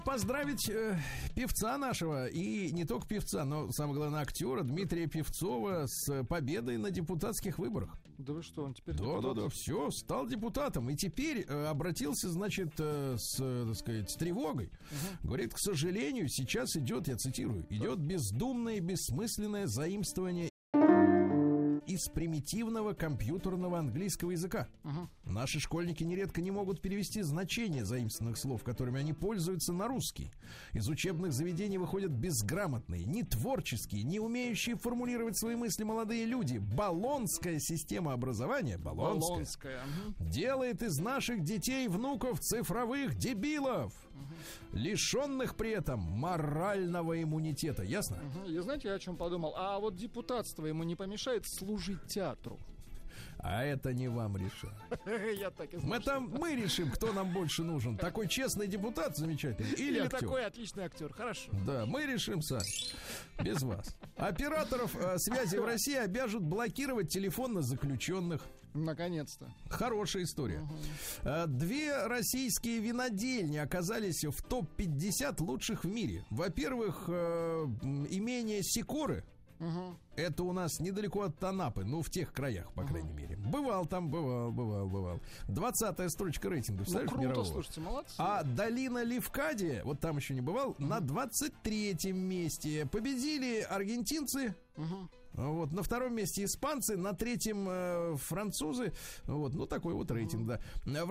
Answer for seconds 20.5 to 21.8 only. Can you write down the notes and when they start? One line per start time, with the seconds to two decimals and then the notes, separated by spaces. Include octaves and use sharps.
20.74 D4
20.81 D#4
20.88 G2 F4
21.30 D3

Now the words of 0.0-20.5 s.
поздравить э, певца нашего, и не только певца, но, самое главное, актера Дмитрия Певцова с победой на депутатских выборах. Да вы что, он теперь Да, депутат? да, да, все, стал депутатом. И теперь э, обратился, значит, э, с, э, так сказать, с тревогой. Говорит, к сожалению, сейчас идет, я цитирую, идет бездумное и бессмысленное заимствование